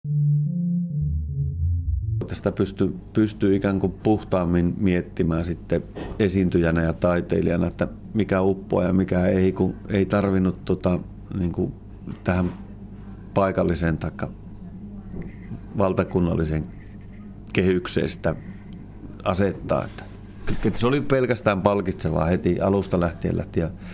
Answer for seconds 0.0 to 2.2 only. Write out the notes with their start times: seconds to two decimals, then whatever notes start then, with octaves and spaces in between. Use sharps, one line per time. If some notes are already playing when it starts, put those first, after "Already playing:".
0.04 D3
0.46 F3
0.90 D3
1.01 D#2
1.28 C#3
1.42 E2
1.62 F2
1.85 C2
2.02 A2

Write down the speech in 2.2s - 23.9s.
että sitä pystyy, pystyy ikään kuin puhtaammin miettimään sitten esiintyjänä ja taiteilijana, että mikä uppoaa ja mikä ei, kun ei tarvinnut tota, niin kuin tähän paikalliseen tai valtakunnalliseen kehykseen sitä asettaa. Että että se oli pelkästään palkitsevaa heti alusta lähtien lähteä,